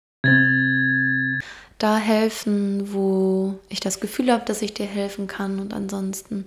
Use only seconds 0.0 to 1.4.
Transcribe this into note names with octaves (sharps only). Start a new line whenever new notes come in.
C3 C4 G#6 A6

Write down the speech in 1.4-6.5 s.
da helfen, wo ich das Gefühl habe, dass ich dir helfen kann. Und ansonsten